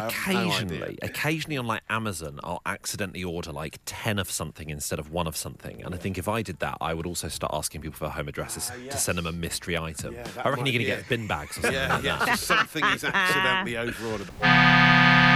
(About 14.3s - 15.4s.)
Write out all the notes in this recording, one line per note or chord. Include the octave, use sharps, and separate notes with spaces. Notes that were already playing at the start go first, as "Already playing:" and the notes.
C#3 F3 B3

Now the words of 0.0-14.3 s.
I have no Occasionally, idea. occasionally on like Amazon, I'll accidentally order like ten of something instead of one of something, and I think if I did that, I would also start asking people for home addresses to send them a mystery item. Yeah, I reckon might you're going to get bin bags or something Yeah, like yeah. that. Just something is accidentally overordered.